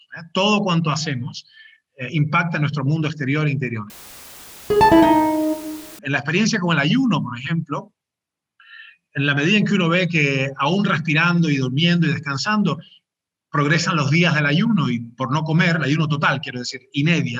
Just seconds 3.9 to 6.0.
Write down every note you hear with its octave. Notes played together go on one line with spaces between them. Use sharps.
G#4
A5
E4
D#4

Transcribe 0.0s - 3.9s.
¿eh? Todo cuanto hacemos impacta en nuestro mundo exterior e interior.